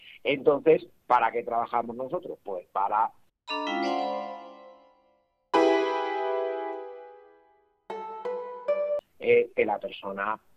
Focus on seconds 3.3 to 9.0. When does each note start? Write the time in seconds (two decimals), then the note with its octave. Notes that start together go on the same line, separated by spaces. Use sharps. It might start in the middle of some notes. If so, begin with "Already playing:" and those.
3.48 D4 A4 D#5 A#5 B5
3.67 G#3 C#4 E4 F4 F5 G5
3.83 C5 D5 F5 F#5 G#5 C6
3.99 C5 B5
5.54 E4 G4 G#4 B4 B5
7.90 A4
8.25 B4
8.68 D5